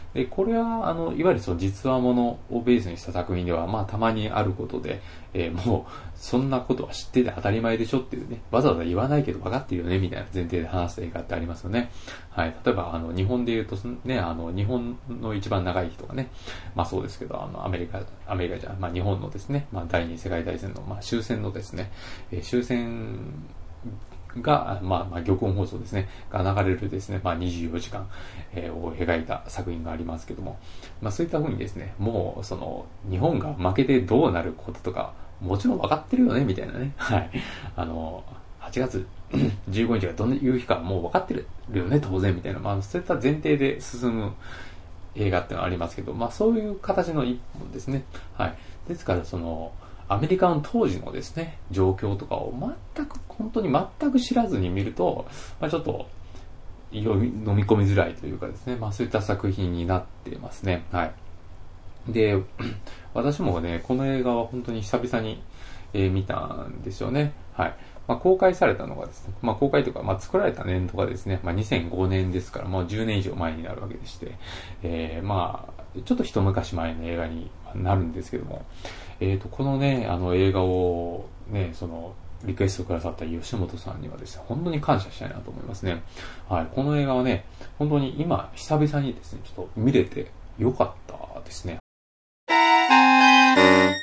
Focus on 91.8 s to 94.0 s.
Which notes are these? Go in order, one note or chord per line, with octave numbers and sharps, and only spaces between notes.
E4 F#5 A#5
C4 G#5
G#5 B5 G6
F#2 D4 A#6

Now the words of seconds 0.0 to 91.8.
で、これは、あの、いわゆるその実話ものをベースにした作品では、まあたまにあることで、えーもう、そんなことは知ってて当たり前でしょっていうね、わざわざ言わないけど分かってるよね、みたいな前提で話す映画ってありますよね。はい。例えば、あの、日本で言うと、ね、あの、日本の一番長い日とかね、まあそうですけど、あの、アメリカ、アメリカじゃ、まあ日本のですね、まあ第二次世界大戦の、まあ終戦のですね、えー終戦 が、まあ、まあ、玉音放送ですね、が流れるですね、まあ、24時間、えーを描いた作品がありますけども、まあ、そういった風にですね、もう、その、日本が負けてどうなることとか、もちろん分かってるよね、みたいなね、 はい。あの、8月 15日がどういう日かもう分かってるよね、当然、みたいな、まあ、そういった前提で進む 映画ってのはありますけど、まあそういう形の一本ですね。はい。ですからその、アメリカの当時のですね、状況とかを全く、本当に全く知らずに見ると、まあちょっと、飲み込みづらいというかですね、まあそういった作品になってますね。はい。で、私もね、この映画は本当に久々に、えー、見たんですよね。はい。まあ、公開されたのがですね、まあ、公開というか、まあ、作られた年度がですね、まあ、2005年ですから、もう10年以上前になるわけでして、えー、まあ、ちょっと一昔前の映画になるんですけども、えっ、ー、と、このね、あの映画をね、その、リクエストくださった吉本さんにはですね、本当に感謝したいなと思いますね。はい、この映画はね、本当に今、久々にですね、ちょっと見れてよかったですね。